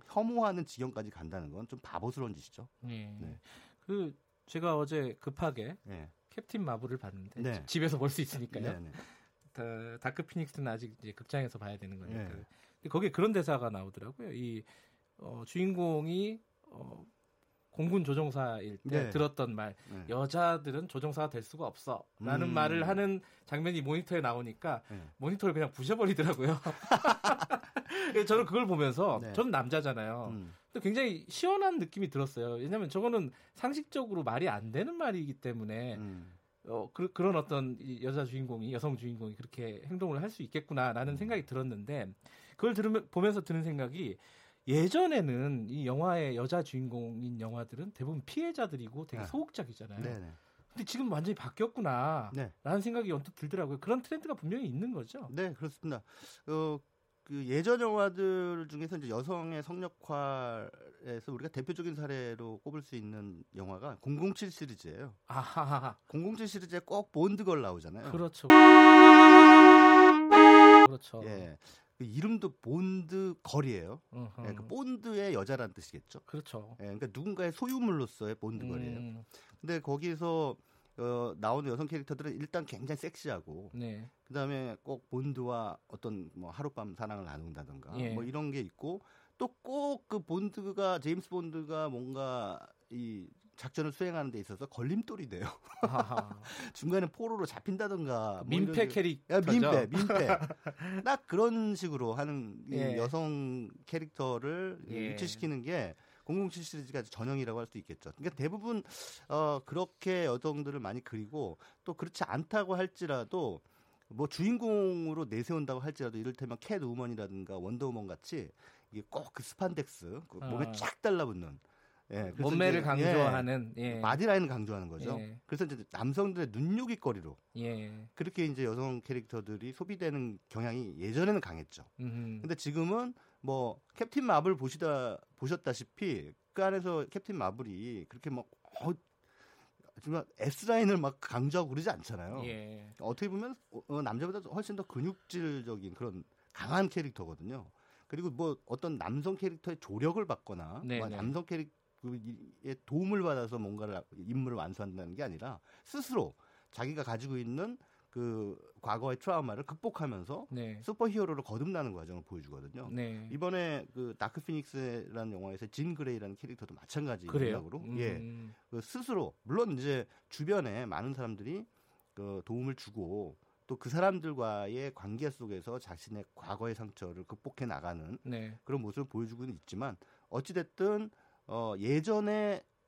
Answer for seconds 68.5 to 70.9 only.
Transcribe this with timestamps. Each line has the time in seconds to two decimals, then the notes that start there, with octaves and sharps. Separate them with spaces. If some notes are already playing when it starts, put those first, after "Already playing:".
Already playing: D#4 F#4
70.31 D#4 G#4